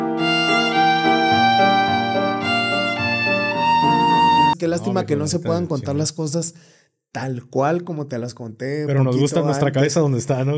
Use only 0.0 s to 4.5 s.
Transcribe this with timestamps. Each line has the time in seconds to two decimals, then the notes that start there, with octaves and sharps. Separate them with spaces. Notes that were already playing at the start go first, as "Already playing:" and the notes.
Already playing: E3 A#3 E4 G4
0.19 E3 F5
0.48 A#3 E4 G4
0.76 E3 G5
1.04 A#3 E4 G4
1.31 A#2
1.59 G3 D4
1.87 A#2
2.15 G3 D4
2.42 A#2 F5
2.71 G3 D4
2.99 A#2 A5
3.26 G3 D4
3.54 E2 A#5
3.82 D3 F3 A#3
4.10 E2
4.38 D3